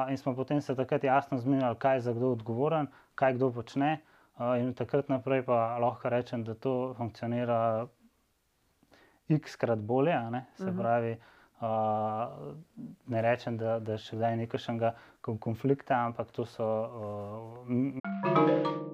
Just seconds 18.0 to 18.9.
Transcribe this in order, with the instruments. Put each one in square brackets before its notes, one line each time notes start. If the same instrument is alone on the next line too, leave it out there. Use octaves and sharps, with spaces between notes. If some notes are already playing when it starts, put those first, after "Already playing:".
[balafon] G3
D3 E3 G3 F4 F#4 E5
F3 D4 D#4 A#4 G#5
E4 B4 C5 D5
A#5 D6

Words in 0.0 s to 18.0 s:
uh, in smo potem se takrat jasno zmenili, kaj je za kdo odgovoren, kaj kdo počne. Uh, in takrat naprej pa lahko rečem, da to funkcionira x-krat bolje. Se uh -huh. pravi, uh, Uh, ne rečem, da, da še zdaj ni nekakšnega konflikta, ampak to so uh,